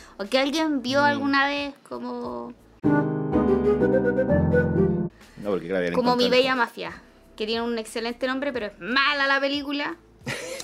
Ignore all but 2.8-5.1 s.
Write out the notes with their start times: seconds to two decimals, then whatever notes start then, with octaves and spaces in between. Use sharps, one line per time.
2.83 C3 D#3 G#3 D4
3.32 D2 D3 G#3 B3 D4 D#4
3.47 G4
3.64 G#4
3.80 C3 G3 B3 D#4 B4
3.92 C5
4.04 B4
4.16 C5
4.28 F1 F2 D#3 D5
4.51 B4
4.75 G#1 G#2 F3 G4